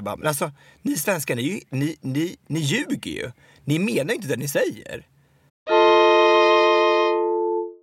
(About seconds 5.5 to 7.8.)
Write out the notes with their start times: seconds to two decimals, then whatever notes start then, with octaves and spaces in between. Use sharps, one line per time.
5.69 F4 A4 D#5 A5 C6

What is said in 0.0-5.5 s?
bara, men alltså ni svenskar, ni, ju- ni, ni, ni ljuger ju. Ni menar ju inte det ni säger.